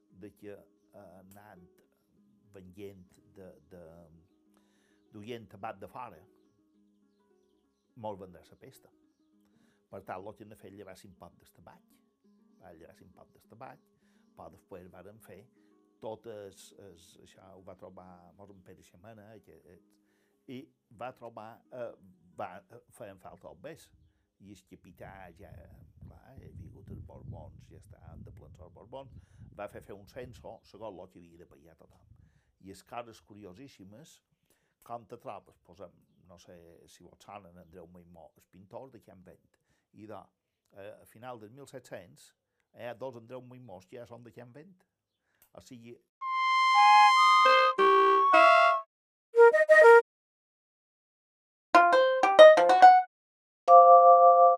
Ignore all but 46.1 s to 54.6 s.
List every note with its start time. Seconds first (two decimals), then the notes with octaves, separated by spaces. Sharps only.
46.24 C6
46.75 G#5
47.17 D#6
47.45 C5
47.78 G4 C#6
48.33 E5 F5
49.35 A#4
49.52 D#5
49.68 D#5
49.84 A#4
51.75 F4
51.93 C5
52.23 G4
52.39 D#5
52.57 F3
52.69 F#4
52.82 F#5
53.68 C5 F5 D6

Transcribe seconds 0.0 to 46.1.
de que eh, anant venient de, de, duient tabac de fora, molt vendrà la pesta. Per tant, el que han fet llevar cinc pot del tabac, va llevar cinc pot del tabac, però després varen fer totes, es, això ho va trobar mos en Pere Xamana, i va trobar, eh, va, feien falta el bes, i el capità ja, clar, he vingut els Borbons, ja està, de plans els Borbons, va fer fer un censo segons el que havia de pagar tothom. I les coses curiosíssimes, com te trobes, posem, no sé si vos sonen Andreu Maimó, el pintor de Can Vent, i de, eh, a final del 1700, hi ha dos Andreu Maimós que ja són de Can Vent. O sigui,